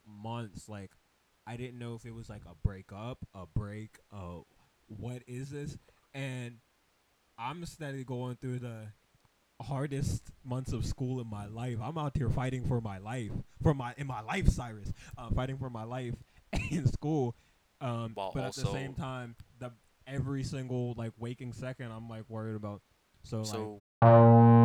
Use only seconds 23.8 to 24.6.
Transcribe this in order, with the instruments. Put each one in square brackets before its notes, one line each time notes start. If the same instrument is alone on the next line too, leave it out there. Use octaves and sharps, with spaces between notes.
[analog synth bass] A#2